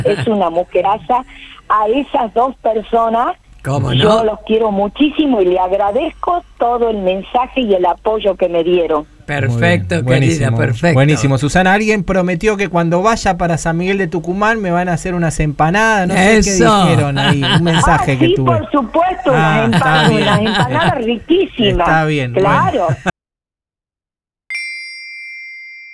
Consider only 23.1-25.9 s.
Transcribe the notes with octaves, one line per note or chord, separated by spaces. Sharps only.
C7 D7